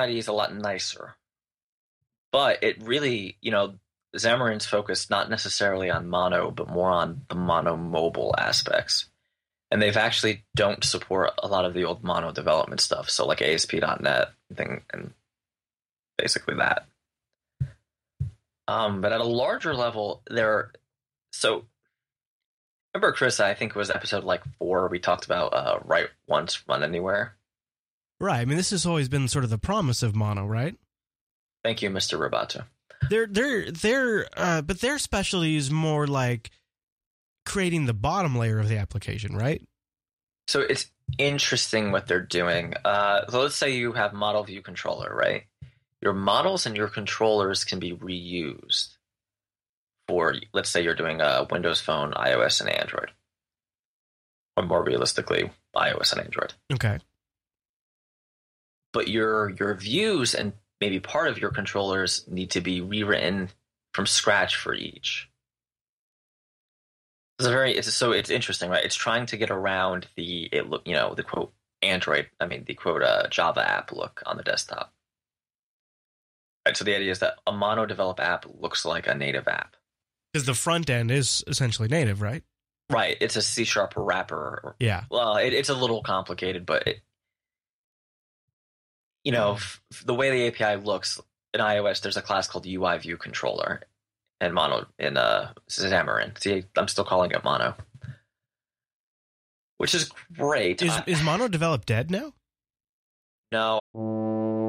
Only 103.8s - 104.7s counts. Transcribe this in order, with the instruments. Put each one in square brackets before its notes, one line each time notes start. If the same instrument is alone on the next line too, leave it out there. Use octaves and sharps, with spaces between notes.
[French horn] A2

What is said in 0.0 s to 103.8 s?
IDE is a lot nicer, but it really, you know, Xamarin's focused not necessarily on mono, but more on the mono mobile aspects. And they've actually don't support a lot of the old mono development stuff. So like ASP.NET thing and basically that. Um, but at a larger level, there. So Remember, Chris? I think it was episode like four. We talked about uh, write once, run anywhere. Right. I mean, this has always been sort of the promise of Mono, right? Thank you, Mister Roboto. They're they're they're uh, but their specialty is more like creating the bottom layer of the application, right? So it's interesting what they're doing. Uh, so let's say you have model view controller, right? Your models and your controllers can be reused for let's say you're doing a Windows Phone, iOS, and Android, or more realistically, iOS and Android. Okay. But your your views and maybe part of your controllers need to be rewritten from scratch for each. It's a very it's so it's interesting, right? It's trying to get around the it look you know the quote Android, I mean the quote uh, Java app look on the desktop. Right, so the idea is that a mono develop app looks like a native app. Because the front end is essentially native, right? Right. It's a C sharp wrapper. Yeah. Well, it, it's a little complicated, but it, you know, f- the way the API looks in iOS, there's a class called UI View Controller and Mono in uh, Xamarin. See, I'm still calling it Mono, which is great. Is, is Mono developed dead now? No,